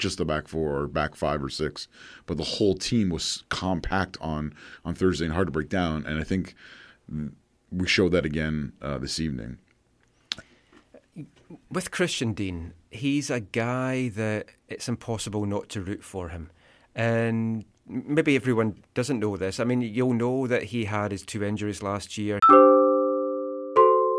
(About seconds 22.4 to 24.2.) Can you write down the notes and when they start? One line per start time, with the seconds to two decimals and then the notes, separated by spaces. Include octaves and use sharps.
22.42 E6
22.49 D4 G4 C5 D6
23.76 F#4 A4 C5 C6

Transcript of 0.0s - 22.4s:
just the back four or back five or six, but the whole team was compact on on Thursday and hard to break down. And I think we showed that again uh, this evening. With Christian Dean, he's a guy that it's impossible not to root for him. And maybe everyone doesn't know this. I mean, you'll know that he had his two injuries last year.